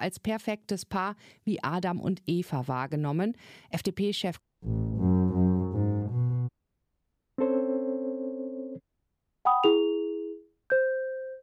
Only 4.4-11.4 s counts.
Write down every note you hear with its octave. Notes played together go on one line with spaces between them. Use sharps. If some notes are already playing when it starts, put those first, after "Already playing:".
A1
F#2
F#2
G#2
B2
C4 C#4 A4 C5 C#5
F#5 G5 B5 D#6
E4 G#4 F7
C5 G6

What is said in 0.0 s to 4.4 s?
als perfektes Paar wie Adam und Eva wahrgenommen. FDP-Chef